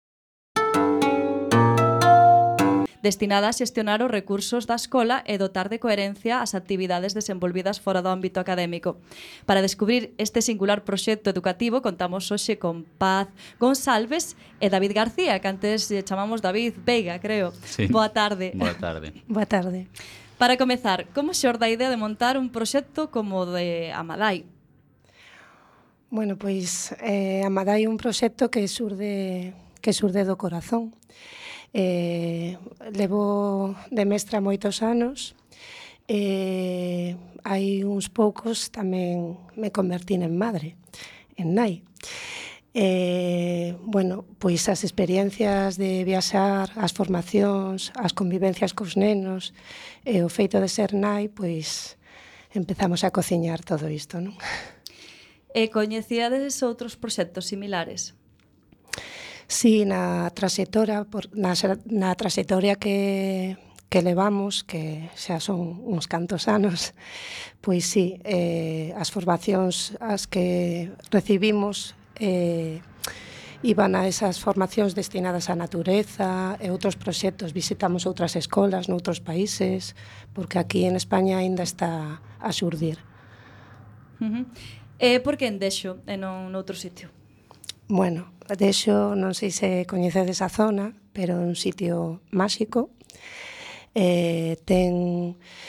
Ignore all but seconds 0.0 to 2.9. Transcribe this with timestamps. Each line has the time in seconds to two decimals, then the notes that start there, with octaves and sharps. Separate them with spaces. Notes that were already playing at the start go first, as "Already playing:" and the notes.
0.56 A4
0.74 G2
1.02 C#4
1.51 A#2
1.77 E5
2.01 F4
2.59 G2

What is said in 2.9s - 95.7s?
destinada a xestionar os recursos da escola e dotar de coherencia as actividades desenvolvidas fora do ámbito académico. Para descubrir este singular proxecto educativo, contamos hoxe con Paz Gonsalves e David García, que antes chamamos David Veiga, creo. Sí. Boa tarde. Boa tarde. Boa tarde. Para comezar, como xorda a idea de montar un proxecto como o de Amadai? Bueno, pois eh, Amadai é un proxecto que surde que surde do corazón. Eh, levo de mestra moitos anos e eh, hai uns poucos tamén me convertín en madre, en nai. Eh, bueno, pois as experiencias de viaxar, as formacións, as convivencias cos nenos e eh, o feito de ser nai, pois empezamos a cociñar todo isto, non? E coñecíades outros proxectos similares? Sí, na traxectoria, por, na, na traxectoria que, que levamos, que xa son uns cantos anos, pois sí, eh, as formacións as que recibimos eh, iban a esas formacións destinadas á natureza e outros proxectos. Visitamos outras escolas noutros países, porque aquí en España aínda está a xurdir. Uh eh, -huh. E por que en Deixo e non noutro sitio? Bueno, Deixo non sei se coñecedes a zona, pero é un sitio máxico. Eh, ten